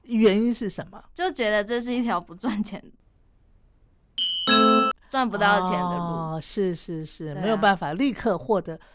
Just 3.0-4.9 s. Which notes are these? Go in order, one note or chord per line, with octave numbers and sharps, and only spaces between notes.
F#7 G7
A3 C4 E6 G#6 E7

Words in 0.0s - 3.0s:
原因是什么？就觉得这是一条不赚钱、